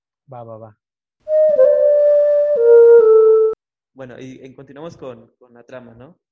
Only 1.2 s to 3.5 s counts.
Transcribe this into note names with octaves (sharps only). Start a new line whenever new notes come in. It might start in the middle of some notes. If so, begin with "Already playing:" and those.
D#5
D5
C5
D5
A#4
A4